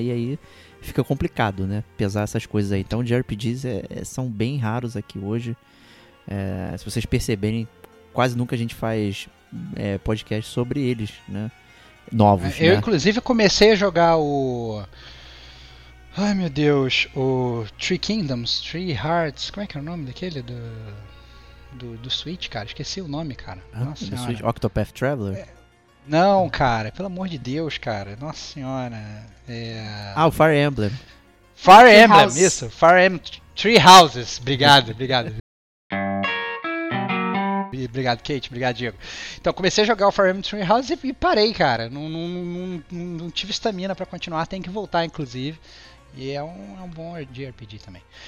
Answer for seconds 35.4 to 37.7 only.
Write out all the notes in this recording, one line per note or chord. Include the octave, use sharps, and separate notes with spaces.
G2
A#4 C#5
E4
B2 G3
F#3 A#3
G3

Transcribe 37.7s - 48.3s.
obrigado, Kate. Obrigado, Diego. Então, comecei a jogar o Fire Emblem Tree Houses e, parei, cara. Não, não, não, não, tive estamina pra continuar. Tem que voltar, inclusive. E é um, é um bom JRPG também.